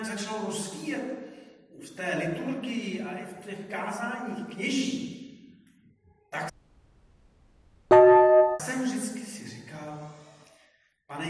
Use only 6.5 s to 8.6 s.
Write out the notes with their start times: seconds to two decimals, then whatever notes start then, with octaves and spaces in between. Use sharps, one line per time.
7.91 F#4 D#5 A5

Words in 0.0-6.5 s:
začalo rozvíjet, v té liturgii a i v těch kázáních kněží, tak